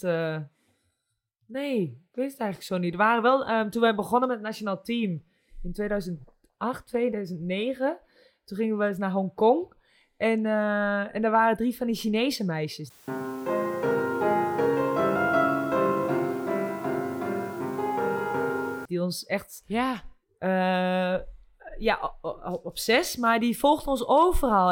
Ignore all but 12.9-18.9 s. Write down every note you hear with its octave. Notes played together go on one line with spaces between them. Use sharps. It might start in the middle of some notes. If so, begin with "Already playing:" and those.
C3
F3 G#3 C5
C3 A#4
F3 G#3 G#4
C#3 A#4
C5
E3 G3 E5
F5
C#3 E5
E3 G3 C5
C3 F4
G3 E4
C3 F4
G3 F4
C3
G#4
G3 A#4
G#4
C3 A#4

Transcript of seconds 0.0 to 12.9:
eh, Nee, ik weet het eigenlijk zo niet. Er waren wel... ehm, toen wij begonnen met het nationaal team in 2008, 2009... Toen gingen we eens naar Hongkong. En, eh en daar waren drie van die Chinese meisjes...